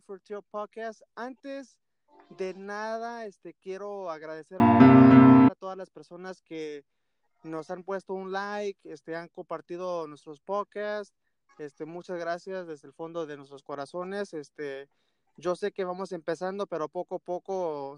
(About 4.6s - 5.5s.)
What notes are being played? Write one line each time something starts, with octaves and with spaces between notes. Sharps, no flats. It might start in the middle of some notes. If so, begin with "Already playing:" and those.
Already playing: G2 A#2
C3
C3